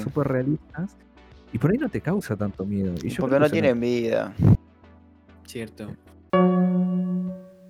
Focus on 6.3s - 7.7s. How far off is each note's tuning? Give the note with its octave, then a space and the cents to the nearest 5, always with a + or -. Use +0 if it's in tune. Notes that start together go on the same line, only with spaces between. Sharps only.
F#3 -35 C#5 +35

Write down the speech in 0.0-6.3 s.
súper realistas y por ahí no te causa tanto miedo. Y yo Porque no tienen vida. Cierto.